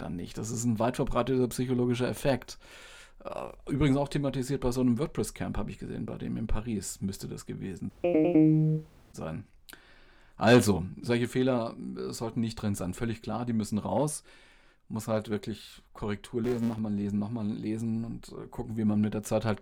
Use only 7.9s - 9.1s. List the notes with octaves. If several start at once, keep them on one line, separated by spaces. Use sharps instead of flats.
F3
D#3
F3
D#3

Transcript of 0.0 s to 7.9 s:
dann nicht. Das ist ein weit verbreiteter psychologischer Effekt. Äh, übrigens auch thematisiert bei so einem WordPress-Camp, habe ich gesehen, bei dem in Paris müsste das gewesen